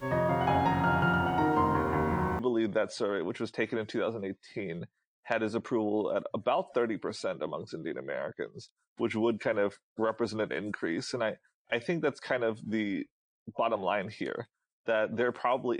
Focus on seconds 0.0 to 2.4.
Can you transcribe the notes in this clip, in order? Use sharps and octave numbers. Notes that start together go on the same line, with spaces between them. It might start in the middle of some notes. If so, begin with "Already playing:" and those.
Already playing: C3 C#5
F2 D#5
C3 F5
F#5
F#1 G#5
F3 A#5
F3 F6
F3 F6
F6
F2
F#5
D#3 A#5
F1 C6
D#2
D#2
F#3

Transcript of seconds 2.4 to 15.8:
believe that survey, which was taken in 2018, had his approval at about 30% amongst Indian Americans, which would kind of represent an increase. And I, I think that's kind of the bottom line here that there probably